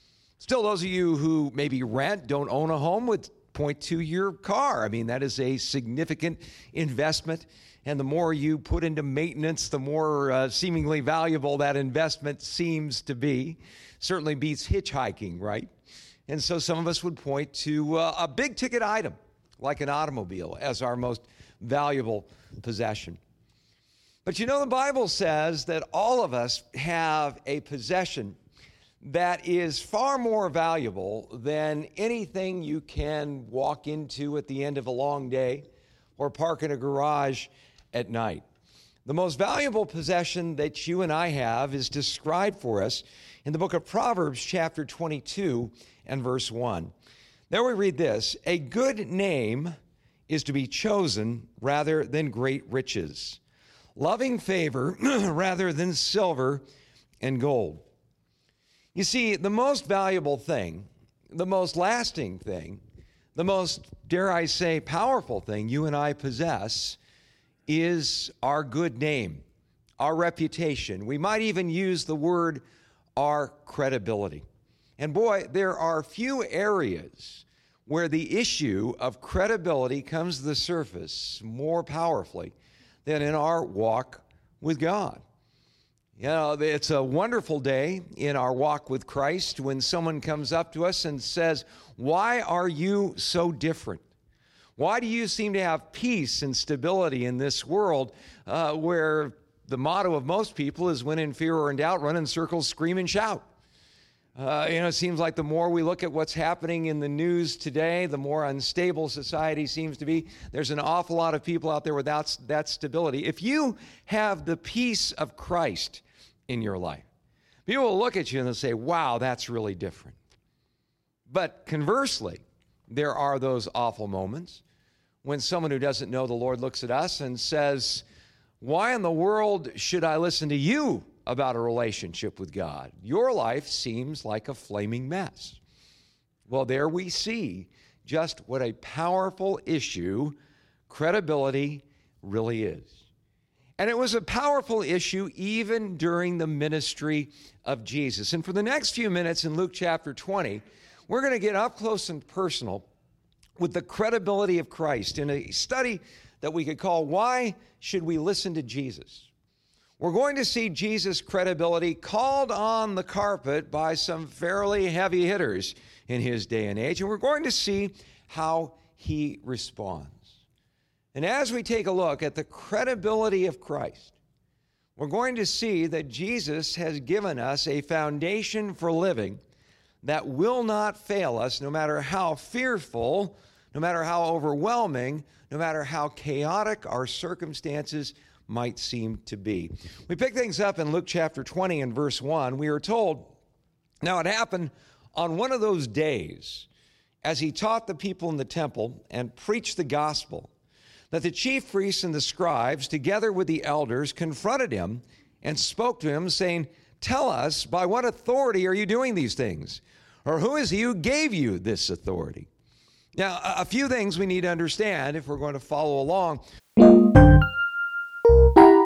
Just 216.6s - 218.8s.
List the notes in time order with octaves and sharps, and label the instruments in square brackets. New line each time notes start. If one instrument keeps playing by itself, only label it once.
[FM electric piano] G#3 A#3 F4 D#5
A1 F#2 D3 C5 G5 G6
F6
C2 A#4
E4 G4 F#5 A#5 B5